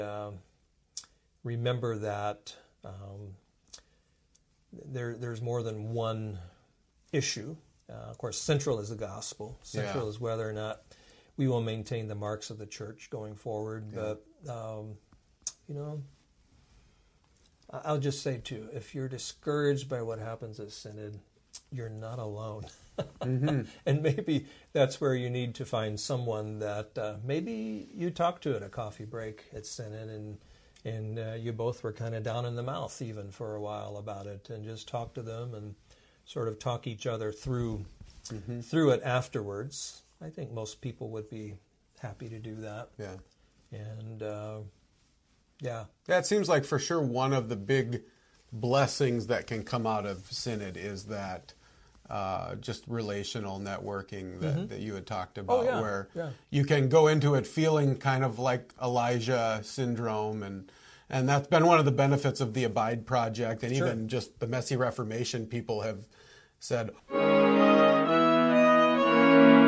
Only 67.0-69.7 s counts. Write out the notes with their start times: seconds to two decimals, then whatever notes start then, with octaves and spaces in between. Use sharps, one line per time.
67.12 D#3 G#3 C#4 C#5
67.59 D#5
68.06 E3 B3 E5
68.54 D#5
69.01 E3 A#3 C#4 C#5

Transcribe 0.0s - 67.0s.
um, remember that um, there, there's more than one issue. Uh, of course, central is the gospel. Central Yeah. is whether or not we will maintain the marks of the church going forward. Yeah. But, um, you know, I'll just say, too, if you're discouraged by what happens at Synod, you're not alone. and maybe that's where you need to find someone that uh, maybe you talk to at a coffee break at Synod and and uh, you both were kind of down in the mouth even for a while about it and just talk to them and sort of talk each other through through it afterwards. I think most people would be happy to do that. Yeah. And uh, yeah, Yeah, it seems like for sure one of the big blessings that can come out of Synod is that uh, just relational networking that, that you had talked about, Mm-hmm. Oh, yeah, where yeah. you can go into it feeling kind of like Elijah syndrome and and that's been one of the benefits of the Abide Project and Sure. even just the Messy Reformation people have said,